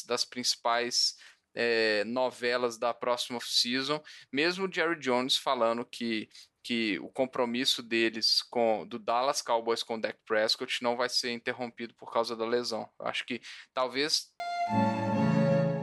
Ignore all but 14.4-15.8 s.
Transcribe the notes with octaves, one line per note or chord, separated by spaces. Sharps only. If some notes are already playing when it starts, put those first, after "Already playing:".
Already playing: F5
A2 G3 C#4 A5
C#3 E3 A3 C#4 C#5